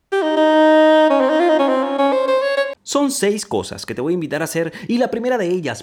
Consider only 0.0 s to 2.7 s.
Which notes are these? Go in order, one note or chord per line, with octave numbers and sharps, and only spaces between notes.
G4
D#4
D#4
C#4
C4
D#4
F4
D#4
C#4
C4
C#4
C#4
C5
C5
C#5
C#5